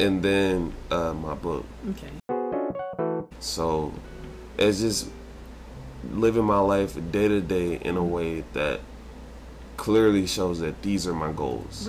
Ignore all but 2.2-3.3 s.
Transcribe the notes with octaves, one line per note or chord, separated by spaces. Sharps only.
B3 F#4 G#4 C5
C#4 D4 F4 F#4 A4 D#5
C#5 F#5
E3 A3 F#4 A4 B4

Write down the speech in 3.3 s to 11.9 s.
So it's just living my life day to day in a way that clearly shows that these are my goals.